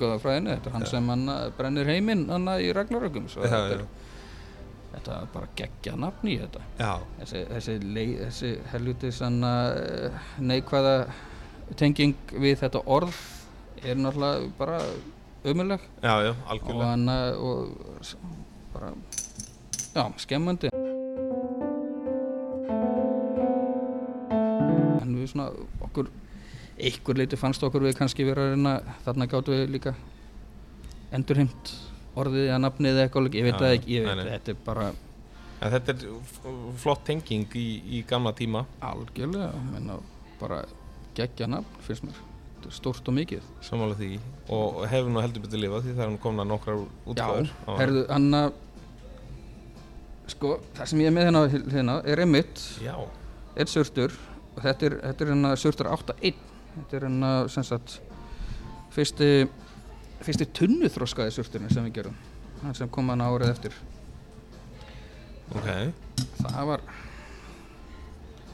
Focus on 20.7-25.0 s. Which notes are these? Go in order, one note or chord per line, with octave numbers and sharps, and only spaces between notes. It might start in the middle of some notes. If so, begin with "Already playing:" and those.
C4
C4
B3
C4
D4
C4
C4
A3
B3
C4
C4
B3
A3
D3
E3
D3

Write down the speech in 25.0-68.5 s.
Hann við svona okkur einhver leiti fannst okkur við kannski vera að reyna þarna gáttu við líka endurheimt orðið eða nafnið eða eitthvað. Ég veit Já, það ekki, ég veit þetta er bara En þetta er flott tenging í, í gamla tíma. Algjörlega menna, bara geggja nafn finnst mér, er stórt og mikið. Samála því. Og hefur nú heldur betur lifað því það er nú komna nokkrar útgáður Já, herðu, hann að sko, það sem ég er með hérna, hérna er einmitt, Já, einn surtur. Og þetta er, þetta er hérna surtur 8.1 þetta er hérna sem sagt fyrsti fyrsti tunnuþroskaði surturinn sem við gerum. Hann sem kom hann árið eftir ok. Það var,